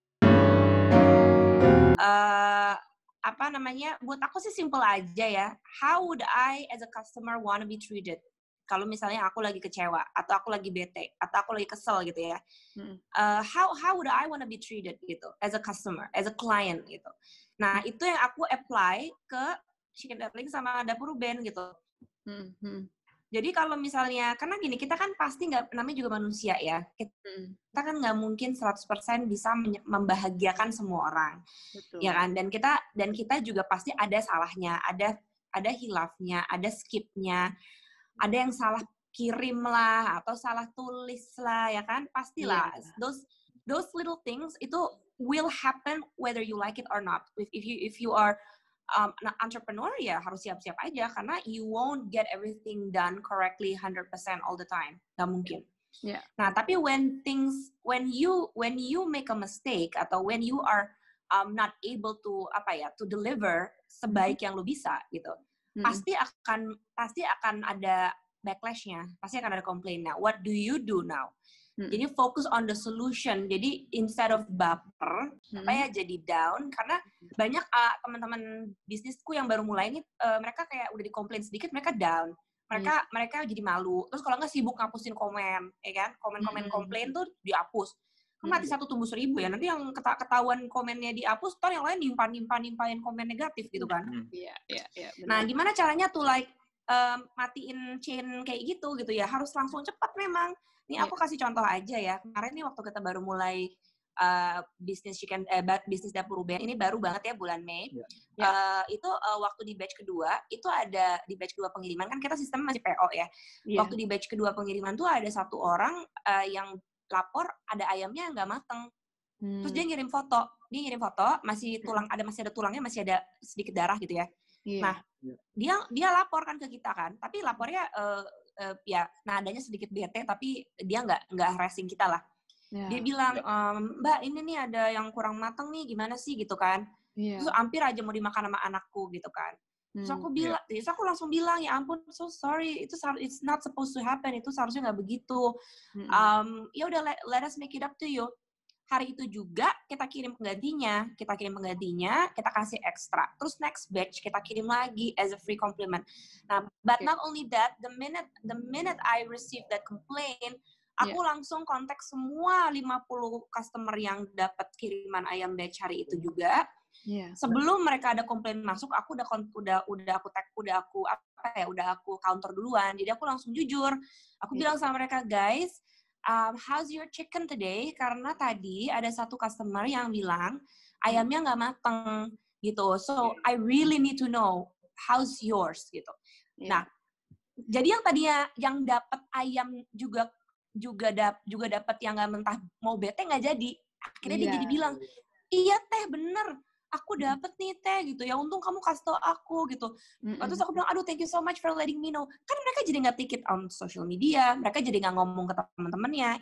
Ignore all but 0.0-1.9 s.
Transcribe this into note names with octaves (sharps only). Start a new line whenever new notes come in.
G2 E3 A3 C#4
F#2 D#3 F#3 A#3 C#4
E2 B2 G3 C4 F4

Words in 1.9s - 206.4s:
Uh, apa namanya? Buat aku sih simple aja ya. How would I as a customer wanna be treated? Kalau misalnya aku lagi kecewa atau aku lagi bete atau aku lagi kesel gitu ya. Mm. Uh, how how would I wanna be treated gitu as a customer, as a client gitu. Nah, itu yang aku apply ke Chicken Darling sama dapur Ruben gitu. Mm-hmm jadi kalau misalnya, karena gini, kita kan pasti nggak, namanya juga manusia ya. Kita, hmm. kita kan nggak mungkin 100% bisa membahagiakan semua orang. Betul. Ya kan? Dan kita dan kita juga pasti ada salahnya, ada ada hilafnya, ada skipnya, ada yang salah kirim lah atau salah tulis lah ya kan pastilah yeah. those those little things itu will happen whether you like it or not if, if you if you are um, nah, entrepreneur ya harus siap-siap aja karena you won't get everything done correctly 100% all the time. Gak mungkin. Yeah. Nah, tapi when things when you when you make a mistake atau when you are um, not able to apa ya to deliver sebaik mm-hmm. yang lu bisa gitu, hmm. pasti akan pasti akan ada backlashnya, pasti akan ada komplain. Nah, what do you do now? Hmm. Jadi fokus on the solution. Jadi instead of baper, hmm. supaya jadi down karena banyak uh, teman-teman bisnisku yang baru mulai ini uh, mereka kayak udah dikomplain sedikit mereka down. Mereka hmm. mereka jadi malu. Terus kalau nggak sibuk ngapusin komen, ya kan? Komen-komen hmm. komplain tuh dihapus. Kan mati hmm. satu tumbuh seribu ya. Nanti yang keta ketahuan komennya dihapus, toh yang lain nyimpan nyimpan nyimpanin komen negatif gitu kan? Hmm. Iya, iya, iya. Nah, gimana caranya tuh like um, matiin chain kayak gitu gitu ya? Harus langsung cepat memang ini aku kasih contoh aja ya. Kemarin nih waktu kita baru mulai uh, bisnis chicken eh, bisnis dapur Ruben ini baru banget ya bulan Mei. Yeah. Yeah. Uh, itu uh, waktu di batch kedua itu ada di batch kedua pengiriman kan kita sistem masih PO ya. Yeah. Waktu di batch kedua pengiriman tuh ada satu orang uh, yang lapor ada ayamnya nggak mateng. Hmm. Terus dia ngirim foto, dia ngirim foto masih tulang ada masih ada tulangnya masih ada sedikit darah gitu ya. Yeah. Nah, yeah. dia dia laporkan ke kita kan, tapi lapornya uh, uh, ya nadanya sedikit bete tapi dia nggak nggak harassing kita lah yeah. dia bilang ehm, mbak ini nih ada yang kurang matang nih gimana sih gitu kan yeah. terus hampir aja mau dimakan sama anakku gitu kan terus aku hmm, bilang yeah. terus aku langsung bilang ya ampun so sorry itu it's not supposed to happen itu seharusnya nggak begitu mm -hmm. um, ya udah let, let us make it up to you hari itu juga kita kirim penggantinya, kita kirim penggantinya, kita kasih ekstra. Terus next batch kita kirim lagi as a free compliment. Nah, but okay. not only that, the minute the minute I receive that complaint, aku yeah. langsung kontak semua 50 customer yang dapat kiriman ayam batch hari itu juga. Yeah. Sebelum mereka ada komplain masuk, aku udah udah udah aku tag, udah aku apa ya, udah aku counter duluan. Jadi aku langsung jujur. Aku yeah. bilang sama mereka, guys, um, how's your chicken today? Karena tadi ada satu customer yang bilang ayamnya nggak mateng gitu. So I really need to know how's yours gitu. Yeah. Nah, jadi yang tadinya yang dapat ayam juga juga dap, juga dapat yang nggak mentah mau bete nggak jadi. Akhirnya yeah. dia jadi bilang, iya teh bener aku hmm. dapet nih teh gitu. Ya untung kamu kasih tau aku gitu. Mm -mm. terus aku bilang aduh thank you so much for letting me know. Kan mereka jadi nggak take it on social media mereka jadi nggak ngomong ke teman-temannya